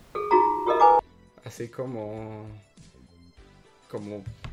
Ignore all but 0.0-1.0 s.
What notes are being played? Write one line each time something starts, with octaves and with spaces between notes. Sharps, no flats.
G#4 A4
D#4 F4 F#4 G#4 A#5
F4 G4 A4 A#4 D#5 E5
B4 G#5 A#5 D6